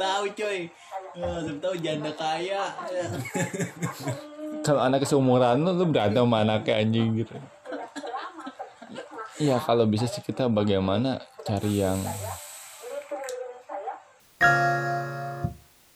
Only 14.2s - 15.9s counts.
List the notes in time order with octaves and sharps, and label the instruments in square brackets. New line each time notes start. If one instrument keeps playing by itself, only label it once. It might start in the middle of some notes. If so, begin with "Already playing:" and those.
[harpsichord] A#2 C#3 F3 [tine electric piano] F6 G#6 A#6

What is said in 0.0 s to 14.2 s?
tahu coy. Ya, siapa tahu janda kaya. Ya. kalau anak seumuran lu lu berantem sama anaknya anjing gitu. Iya kalau bisa sih kita bagaimana cari yang